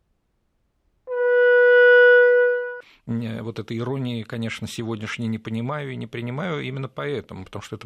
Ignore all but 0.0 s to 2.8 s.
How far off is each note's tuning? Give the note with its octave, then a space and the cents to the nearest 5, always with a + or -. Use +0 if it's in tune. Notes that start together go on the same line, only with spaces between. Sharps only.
B4 -15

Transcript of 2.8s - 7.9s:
вот этой иронии, конечно, сегодняшней не понимаю и не принимаю именно поэтому, потому что это